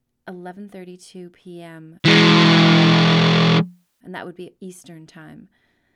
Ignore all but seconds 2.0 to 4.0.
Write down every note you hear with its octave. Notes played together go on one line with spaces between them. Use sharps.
E3 G#3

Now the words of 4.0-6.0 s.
and that would be Eastern time.